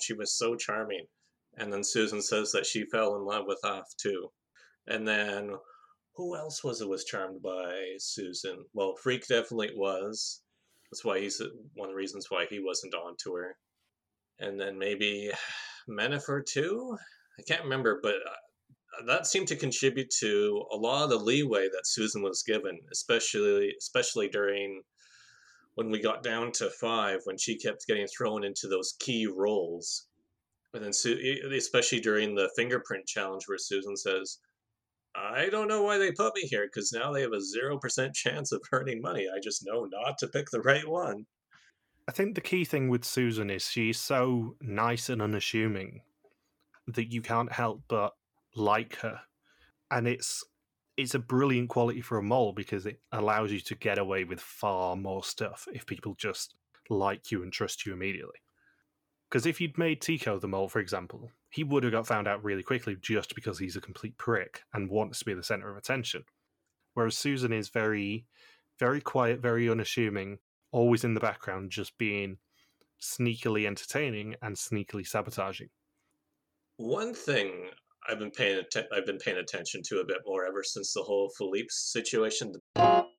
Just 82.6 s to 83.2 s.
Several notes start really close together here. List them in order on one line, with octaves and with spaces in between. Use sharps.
G#3 F4 F#3 G#4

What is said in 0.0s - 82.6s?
She was so charming. And then Susan says that she fell in love with Arf too. And then who else was it was charmed by Susan? Well, Freek definitely was. That's why he's one of the reasons why he wasn't on to her. And then maybe Menifer too. I can't remember, but uh, that seemed to contribute to a lot of the leeway that Susan was given, especially especially during when we got down to five, when she kept getting thrown into those key roles. And then, especially during the fingerprint challenge, where Susan says, I don't know why they put me here because now they have a 0% chance of earning money. I just know not to pick the right one. I think the key thing with Susan is she's so nice and unassuming that you can't help but like her. And it's it's a brilliant quality for a mole because it allows you to get away with far more stuff if people just like you and trust you immediately. Because if you'd made Tico the mole, for example, he would have got found out really quickly just because he's a complete prick and wants to be the center of attention. Whereas Susan is very, very quiet, very unassuming, always in the background, just being sneakily entertaining and sneakily sabotaging. One thing I've been paying I've been paying attention to a bit more ever since the whole Philippe situation, the